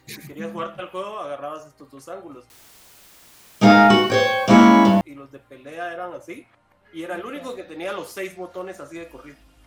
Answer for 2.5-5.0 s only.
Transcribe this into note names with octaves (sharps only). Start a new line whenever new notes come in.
G#3 D#4 A#4 F5 G#5
F#4
C5 C#5 G5
G#3 A#3 C#4 E4 C#5
G2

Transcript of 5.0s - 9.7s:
Y los de pelea eran así. Y era el único que tenía los seis botones así de corrido,